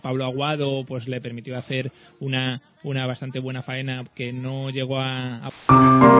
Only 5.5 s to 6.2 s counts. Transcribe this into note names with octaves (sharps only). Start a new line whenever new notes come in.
C3 D6
G3 A#3 C6